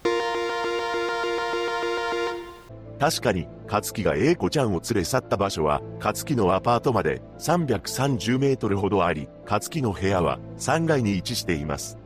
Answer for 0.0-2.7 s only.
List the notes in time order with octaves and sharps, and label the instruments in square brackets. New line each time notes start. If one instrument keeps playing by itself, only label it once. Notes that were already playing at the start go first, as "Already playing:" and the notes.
[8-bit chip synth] F4 A#4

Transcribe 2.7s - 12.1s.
確かに、勝木が A 子ちゃんを連れ去った場所は、勝木のアパートまで330メートルほどあり、勝木の部屋は3階に位置しています。